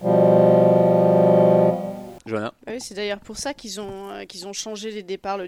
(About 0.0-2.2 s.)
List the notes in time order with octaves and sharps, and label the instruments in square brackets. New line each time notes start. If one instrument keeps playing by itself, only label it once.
[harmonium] B2 F3 G3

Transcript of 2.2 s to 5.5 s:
Johanna ah Oui, c'est d'ailleurs pour ça qu'ils ont, qu'ils ont changé les départs le